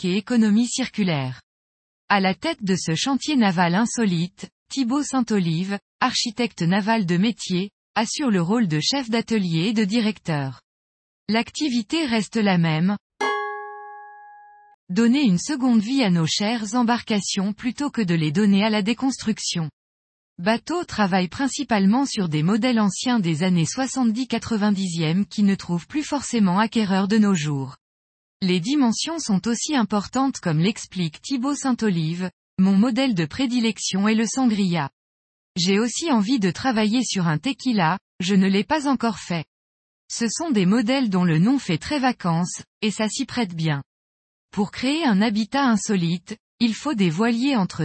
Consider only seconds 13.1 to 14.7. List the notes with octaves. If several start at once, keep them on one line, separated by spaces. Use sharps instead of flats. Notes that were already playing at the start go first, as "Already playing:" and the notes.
G#4 C#6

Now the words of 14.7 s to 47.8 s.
donner une seconde vie à nos chères embarcations plutôt que de les donner à la déconstruction. Bateau travaille principalement sur des modèles anciens des années 70-90e qui ne trouvent plus forcément acquéreurs de nos jours. Les dimensions sont aussi importantes comme l'explique Thibaut Saint-Olive, mon modèle de prédilection est le sangria. J'ai aussi envie de travailler sur un tequila, je ne l'ai pas encore fait. Ce sont des modèles dont le nom fait très vacances, et ça s'y prête bien. Pour créer un habitat insolite, il faut des voiliers entre